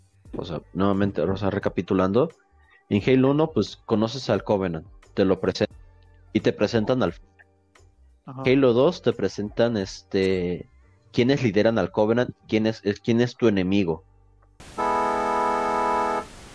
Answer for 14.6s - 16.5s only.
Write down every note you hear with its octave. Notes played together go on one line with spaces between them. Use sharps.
G#3 B3 E4 A4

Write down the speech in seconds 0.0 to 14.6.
o sea, nuevamente, o sea, recapitulando, en Halo 1, pues conoces al Covenant, te lo presentan y te presentan al Ajá. Halo 2, te presentan este quiénes lideran al Covenant, quién es, es- quién es tu enemigo.